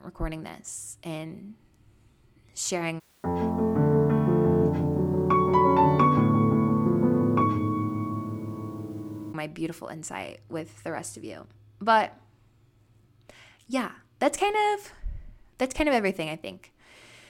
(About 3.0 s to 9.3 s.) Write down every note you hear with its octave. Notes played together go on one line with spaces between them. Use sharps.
F2
A3
A3
D3
A3
A3
F3
F2
D3
D3
F#3
F#3
F#3 C#6
F#3
B5
C#4
A5
D3
B3 C#6
A2
A2
A2
B3
F3
B3
A2
G#2 C#6
G#2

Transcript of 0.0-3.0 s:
recording this and sharing